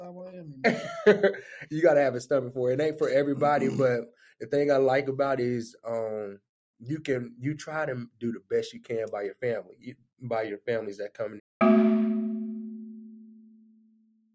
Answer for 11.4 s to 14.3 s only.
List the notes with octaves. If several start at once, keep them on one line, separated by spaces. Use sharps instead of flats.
G#3 A3 B3 F#4